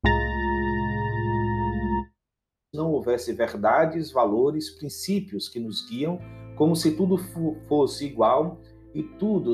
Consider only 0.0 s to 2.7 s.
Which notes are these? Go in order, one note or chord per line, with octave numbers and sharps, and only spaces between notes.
C2 A2 G#3 F4 A#5 A6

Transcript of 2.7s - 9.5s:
não houvesse verdades, valores, princípios que nos guiam, como se tudo fosse igual e tudo